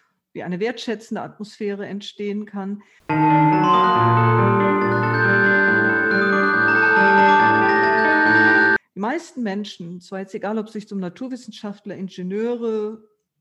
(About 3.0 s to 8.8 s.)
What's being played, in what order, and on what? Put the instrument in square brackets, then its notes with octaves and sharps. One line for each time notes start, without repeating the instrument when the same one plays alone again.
[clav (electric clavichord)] D#3 [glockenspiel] A5
[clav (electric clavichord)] D4
[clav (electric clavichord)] F#3 [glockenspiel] A#5
[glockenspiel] C6
[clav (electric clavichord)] A#3 [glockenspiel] D#6
[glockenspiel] F#6
[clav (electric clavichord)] A#2
A4
G3
D4
[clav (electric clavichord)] A#2 [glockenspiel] A6
[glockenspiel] F#6
[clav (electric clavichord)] A4 [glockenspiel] A6
[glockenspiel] G6
[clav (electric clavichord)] G3
D4
[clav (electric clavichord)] A2 [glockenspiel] F#6
[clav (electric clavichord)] A4
[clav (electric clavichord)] G3 [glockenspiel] F#6
[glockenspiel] D#6
[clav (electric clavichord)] D4 [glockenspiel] D6
[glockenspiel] F#6
[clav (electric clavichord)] A2 [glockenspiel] G6
[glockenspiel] A#5
[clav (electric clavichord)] A4
[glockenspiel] A5
[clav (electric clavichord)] G3 [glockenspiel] A#5
[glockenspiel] A5
[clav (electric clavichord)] D4 [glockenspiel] A#5
[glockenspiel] D6
[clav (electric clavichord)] A2 [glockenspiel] A6
[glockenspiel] A6
[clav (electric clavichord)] G4
[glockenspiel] A#6
[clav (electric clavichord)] A3 [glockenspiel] A6
[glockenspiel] G6
[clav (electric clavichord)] D#4
[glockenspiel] F#6
[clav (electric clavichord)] A2 [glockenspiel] G6
[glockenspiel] A#6
[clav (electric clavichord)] G4 [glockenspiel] A6
[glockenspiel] F#6